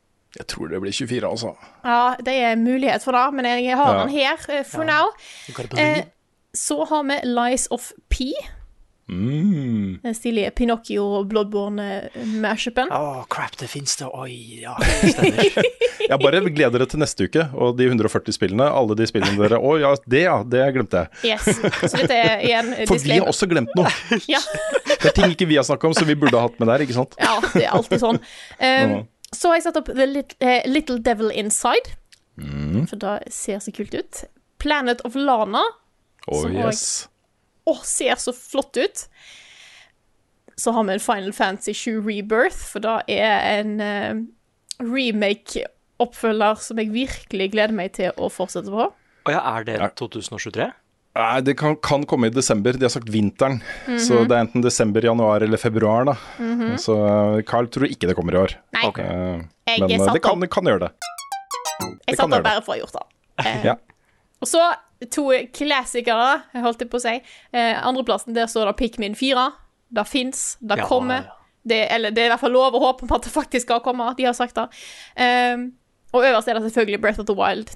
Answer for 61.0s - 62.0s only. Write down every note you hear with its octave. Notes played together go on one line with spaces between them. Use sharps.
F5 D#6 E6
C#6
G5
B4 C6 C#6
D#5 G5 A#5 D#6 G6 B6
F#2 A2 E6 B6 C7